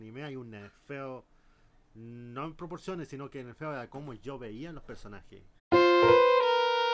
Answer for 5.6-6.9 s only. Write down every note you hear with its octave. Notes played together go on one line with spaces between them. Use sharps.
F4 C5
A#4
B4
A#4